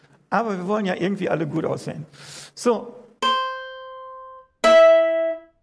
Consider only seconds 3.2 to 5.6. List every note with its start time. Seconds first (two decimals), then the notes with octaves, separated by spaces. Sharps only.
3.22 C5
4.64 E4 E5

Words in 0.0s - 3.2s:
Aber wir wollen ja irgendwie alle gut aussehen. So,